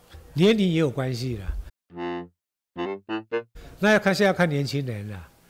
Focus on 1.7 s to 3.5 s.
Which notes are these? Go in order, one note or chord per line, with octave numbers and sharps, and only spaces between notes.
F2
F2
G2
A2
A#2